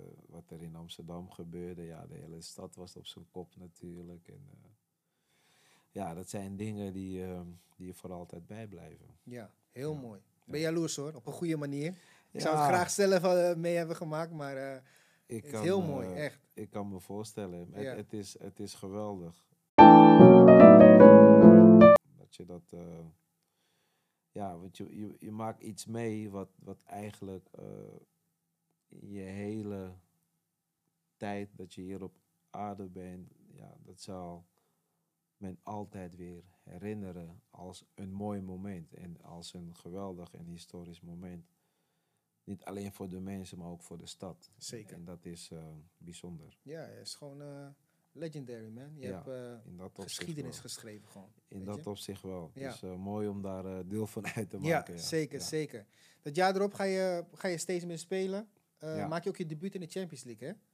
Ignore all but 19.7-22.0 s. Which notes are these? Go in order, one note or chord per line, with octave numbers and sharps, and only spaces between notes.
E3 A3 D4 G5 A5
B2 F#3 A#3 C#4
D#5
A2 F#3 B3 D#4 D5 E5
C#5 D#5
A2 E3 G#3 C#4 B4 C#5
A2 F3 A3
D5